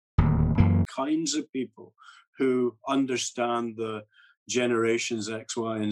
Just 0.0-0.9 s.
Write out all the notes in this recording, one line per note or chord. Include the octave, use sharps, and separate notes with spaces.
D1 D#2
F#2 E3 A#3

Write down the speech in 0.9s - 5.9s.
kinds of people who understand the generations X, Y, and